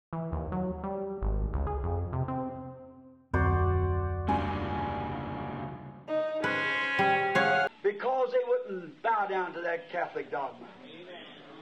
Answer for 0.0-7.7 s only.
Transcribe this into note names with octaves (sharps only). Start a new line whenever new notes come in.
E3
D#2
F#3
G3
G#1
C#2
G#4
F2
C3
C4
D1 F2 C4 F#4 C5 D5
G2 C#3 F3 A#3 G#5
D#4
C#4 B4 C5
G3
G#4 C#5 F5 F#5 F6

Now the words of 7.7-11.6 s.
because they wouldn't bow down to that Catholic dogma.